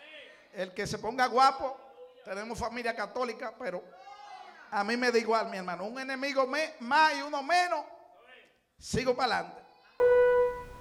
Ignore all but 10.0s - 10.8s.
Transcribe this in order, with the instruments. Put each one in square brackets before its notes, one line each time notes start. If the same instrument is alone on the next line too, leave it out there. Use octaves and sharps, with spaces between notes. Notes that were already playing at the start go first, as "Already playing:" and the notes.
Already playing: [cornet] B4